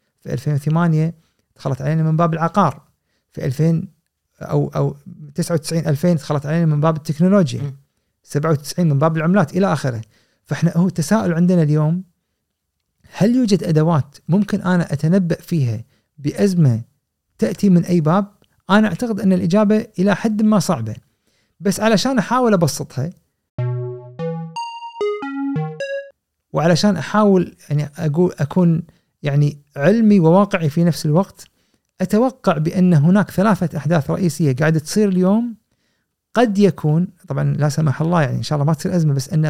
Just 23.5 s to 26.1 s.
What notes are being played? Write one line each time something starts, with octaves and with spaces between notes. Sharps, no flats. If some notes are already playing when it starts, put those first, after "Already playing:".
B2
E3
A#5
G#4
C#4
D#3
C#5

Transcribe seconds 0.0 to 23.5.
في 2008 دخلت علينا من باب العقار. في 2000 أو أو 99 2000 دخلت علينا من باب التكنولوجيا. م. 97 من باب العملات إلى آخره. فإحنا هو التساؤل عندنا اليوم هل يوجد أدوات ممكن أنا أتنبأ فيها بأزمة تأتي من أي باب؟ أنا أعتقد أن الإجابة إلى حد ما صعبة. بس علشان أحاول أبسطها